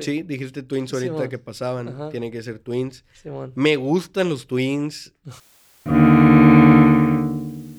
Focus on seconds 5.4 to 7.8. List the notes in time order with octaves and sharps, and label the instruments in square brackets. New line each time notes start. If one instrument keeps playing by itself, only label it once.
[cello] D#2 D3